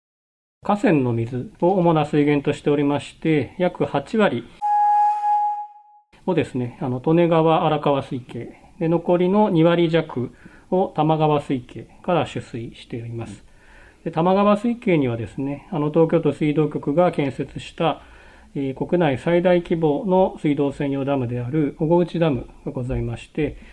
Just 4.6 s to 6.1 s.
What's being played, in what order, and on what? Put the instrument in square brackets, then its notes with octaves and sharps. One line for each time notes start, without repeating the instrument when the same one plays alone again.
[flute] G#5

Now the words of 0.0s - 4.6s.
河川の水を主な水源としておりまして、約8割